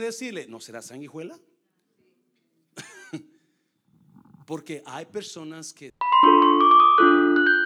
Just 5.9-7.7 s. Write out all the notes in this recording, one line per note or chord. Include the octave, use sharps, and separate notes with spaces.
B5
C6
D4 F4 A4 C#6
C#6
D6
D6
D#6
D4 F4 A4 F#6
F#6
G6